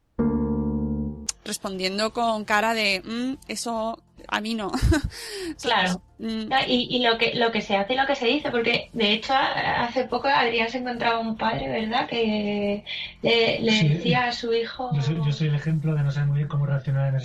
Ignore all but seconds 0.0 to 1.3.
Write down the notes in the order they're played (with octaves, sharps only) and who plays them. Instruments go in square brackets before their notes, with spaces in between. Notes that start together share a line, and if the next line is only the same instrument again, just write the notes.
[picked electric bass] D2 A#3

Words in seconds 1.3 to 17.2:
respondiendo con cara de "Mm, eso a mí no. Claro. Mm, Y, y lo que lo que se hace y lo que se dice, porque de hecho hace poco Adrián se encontraba un padre, ¿verdad? Que le, le Sí. decía a su hijo. Yo soy, yo soy el ejemplo de no saber muy bien cómo reaccionar en esa